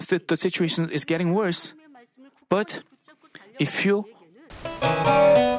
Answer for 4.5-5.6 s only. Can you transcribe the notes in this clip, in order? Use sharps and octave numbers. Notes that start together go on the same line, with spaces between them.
E4
D#3 E3 C#4
D#3 G3 C#4
B3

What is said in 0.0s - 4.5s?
the situation is getting worse. But if you